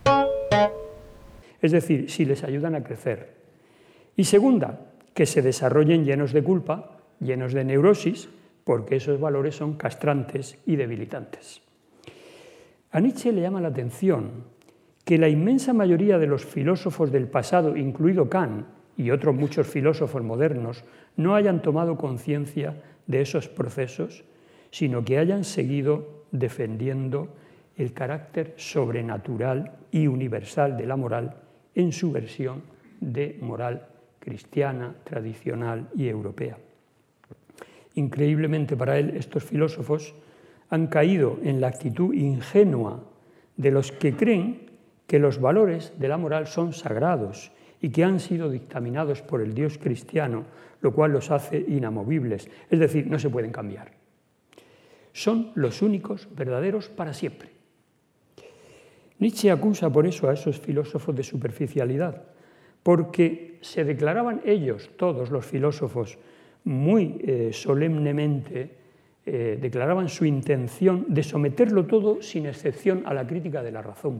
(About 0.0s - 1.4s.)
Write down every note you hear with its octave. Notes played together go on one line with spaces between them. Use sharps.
C#4
G#3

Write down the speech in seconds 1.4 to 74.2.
es decir, si les ayudan a crecer. Y segunda, que se desarrollen llenos de culpa, llenos de neurosis, porque esos valores son castrantes y debilitantes. A Nietzsche le llama la atención que la inmensa mayoría de los filósofos del pasado, incluido Kant y otros muchos filósofos modernos, no hayan tomado conciencia de esos procesos, sino que hayan seguido defendiendo el carácter sobrenatural y universal de la moral en su versión de moral cristiana, tradicional y europea. Increíblemente para él, estos filósofos han caído en la actitud ingenua de los que creen que los valores de la moral son sagrados y que han sido dictaminados por el Dios cristiano, lo cual los hace inamovibles, es decir, no se pueden cambiar. Son los únicos verdaderos para siempre. Nietzsche acusa por eso a esos filósofos de superficialidad, porque se declaraban ellos, todos los filósofos, muy eh, solemnemente, eh, declaraban su intención de someterlo todo sin excepción a la crítica de la razón